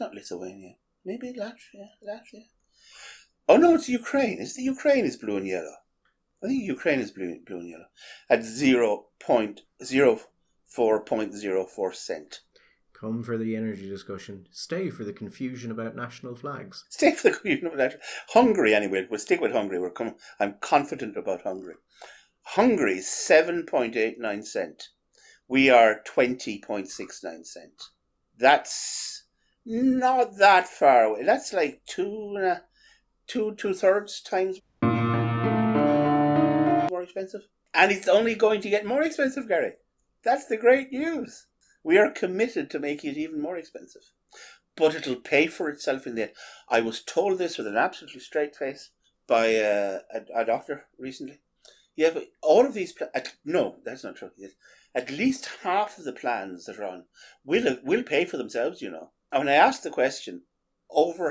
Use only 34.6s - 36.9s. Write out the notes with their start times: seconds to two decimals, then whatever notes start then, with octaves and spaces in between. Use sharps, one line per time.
34.82 A#2
35.13 A#2
35.44 A3
35.75 D3
36.05 D3
36.36 D#4
36.66 F4